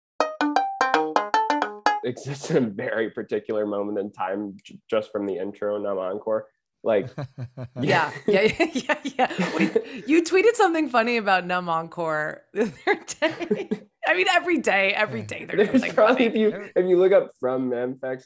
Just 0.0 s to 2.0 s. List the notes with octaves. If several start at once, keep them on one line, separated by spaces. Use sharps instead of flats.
D#5
D4
G5
C4
D#3
G#3
A4
D4
G#3
G#4